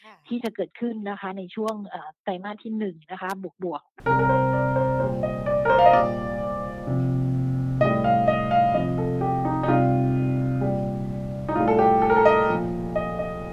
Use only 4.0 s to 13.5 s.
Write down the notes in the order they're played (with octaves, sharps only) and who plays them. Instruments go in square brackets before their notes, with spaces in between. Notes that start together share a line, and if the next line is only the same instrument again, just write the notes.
[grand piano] C3 A#4
G3
A#4
C5
D5
C5
A#2 C5
G3
D#5
D5
A#4
C5
F5
D#5
A#2 G3 D5
C3 F3
A2 D#5
G3
F5
D#5
F5
C3 F3 D#5
A4
G4
D#4
D#4
C3 G3 F4
A#2 G3
D#4
A2 G3 F4
A4
G4
A4
A#4
A4
D#5
A#2 F3
D#5
D#5